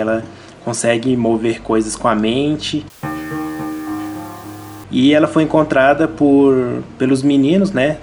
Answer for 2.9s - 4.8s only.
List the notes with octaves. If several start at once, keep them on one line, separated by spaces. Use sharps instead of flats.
D#2
D#3
D#2
G#2
F3
G#2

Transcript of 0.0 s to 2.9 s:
Ela consegue mover coisas com a mente.